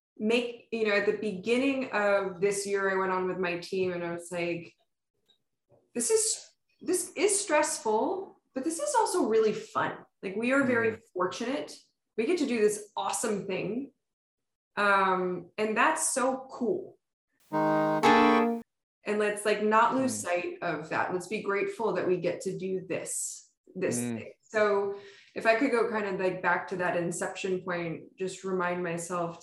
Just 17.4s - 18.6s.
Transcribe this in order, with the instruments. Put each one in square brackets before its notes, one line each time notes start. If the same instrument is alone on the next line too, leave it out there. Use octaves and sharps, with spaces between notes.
[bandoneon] D#3 G#3 D#4
[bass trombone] A#3 [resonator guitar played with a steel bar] D4 G#4 A4 [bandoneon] G5 B5 C#6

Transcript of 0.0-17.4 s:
make you know at the beginning of this year, I went on with my team, and I was like this is this is stressful, but this is also really fun. Like we are very mm. fortunate. We get to do this awesome thing. Um, and that's so cool.